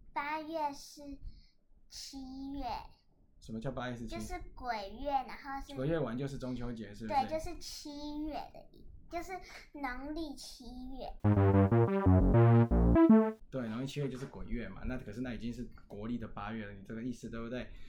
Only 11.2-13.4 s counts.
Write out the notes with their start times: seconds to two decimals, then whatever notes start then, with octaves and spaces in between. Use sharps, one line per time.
11.24 G#2
11.36 G2
11.54 G2
11.71 A#2
11.87 G3
12.06 F#2
12.20 F#1
12.34 A#2
12.71 A#1
12.95 E4
13.09 A3